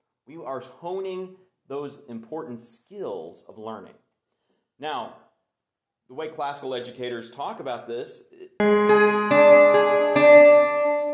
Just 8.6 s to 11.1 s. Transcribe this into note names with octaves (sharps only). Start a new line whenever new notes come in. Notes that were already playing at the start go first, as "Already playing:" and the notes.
Already playing: G#3 G#4
G#4
D4
G#4
D4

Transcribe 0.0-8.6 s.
We are honing those important skills of learning. Now, the way classical educators talk about this,